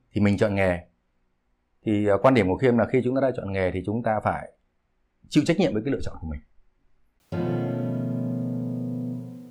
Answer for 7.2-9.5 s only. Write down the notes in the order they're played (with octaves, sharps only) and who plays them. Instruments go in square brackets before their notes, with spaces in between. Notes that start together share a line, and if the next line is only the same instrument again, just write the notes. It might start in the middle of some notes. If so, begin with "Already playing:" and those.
[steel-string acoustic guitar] B2 D#3 F3 A3 B3 C#4